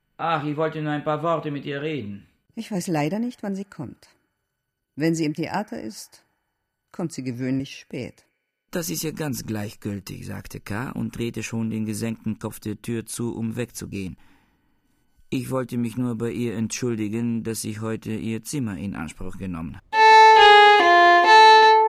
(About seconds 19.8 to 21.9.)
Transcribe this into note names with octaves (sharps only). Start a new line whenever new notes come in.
A4
G#4
F4
A4